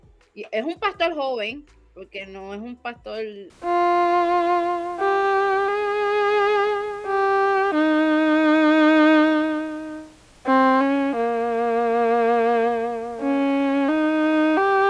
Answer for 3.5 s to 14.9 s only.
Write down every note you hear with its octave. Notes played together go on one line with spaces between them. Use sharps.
F4
G4
G#4
G4
D#4
C4
C#4
A#3
C#4
D#4
G4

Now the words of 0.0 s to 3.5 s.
Y es un pastor joven, porque no es un pastor